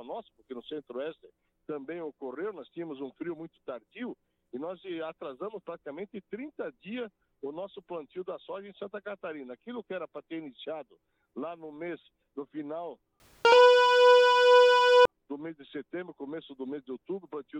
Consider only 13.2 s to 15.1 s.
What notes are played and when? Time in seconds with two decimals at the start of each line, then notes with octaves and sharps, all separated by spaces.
13.45 A#4
13.52 B4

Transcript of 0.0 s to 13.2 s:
nosso, porque no centro-oeste também ocorreu, nós tínhamos um frio muito tardio, e nós atrasamos praticamente 30 dias o nosso plantio da soja em Santa Catarina. Aquilo que era para ter iniciado lá no mês, no final